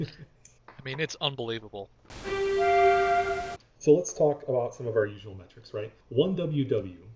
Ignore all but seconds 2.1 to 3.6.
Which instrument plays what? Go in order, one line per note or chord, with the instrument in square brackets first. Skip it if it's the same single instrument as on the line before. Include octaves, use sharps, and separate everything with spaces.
[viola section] G4
[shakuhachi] F5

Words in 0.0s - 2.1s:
I mean, it's unbelievable.